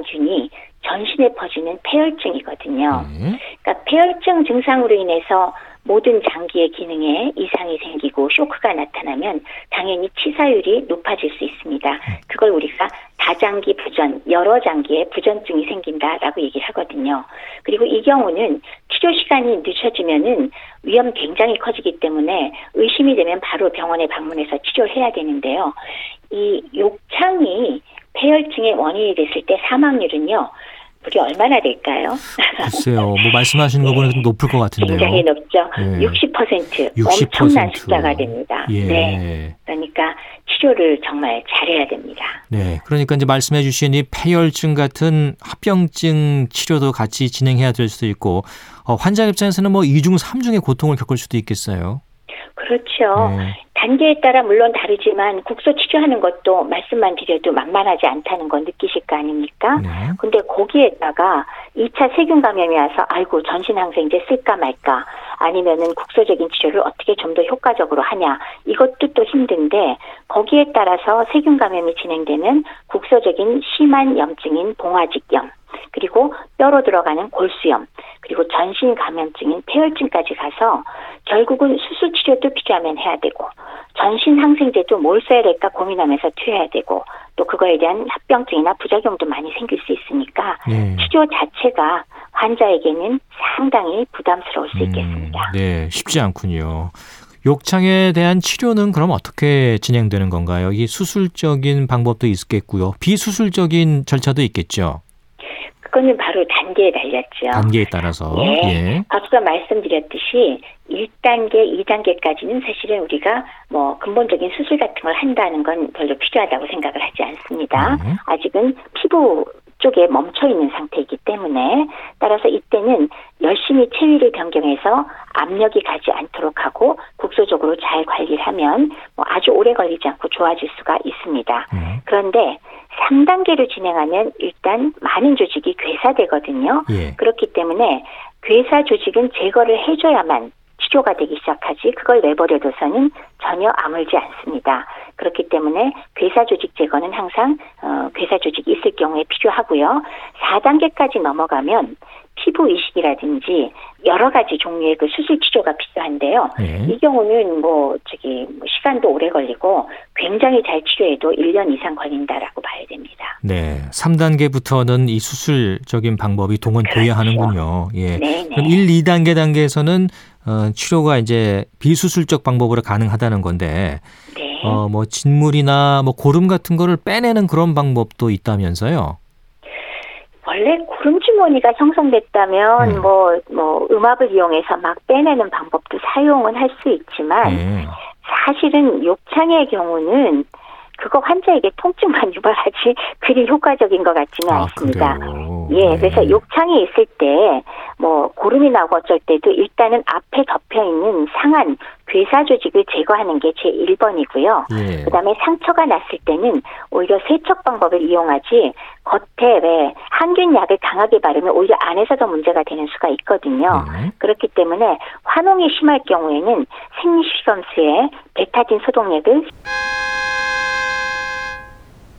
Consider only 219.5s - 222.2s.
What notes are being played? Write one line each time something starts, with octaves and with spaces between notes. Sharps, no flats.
C5 G#5